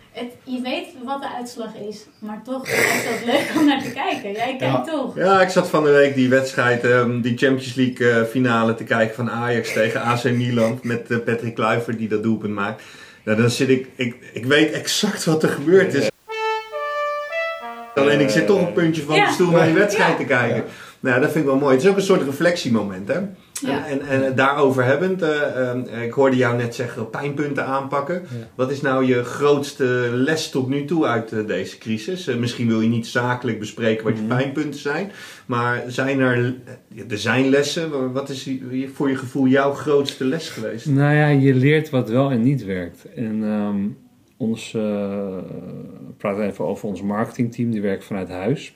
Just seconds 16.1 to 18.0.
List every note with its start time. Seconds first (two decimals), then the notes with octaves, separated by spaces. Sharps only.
16.29 A4
16.74 D5
17.31 E5
17.61 A#3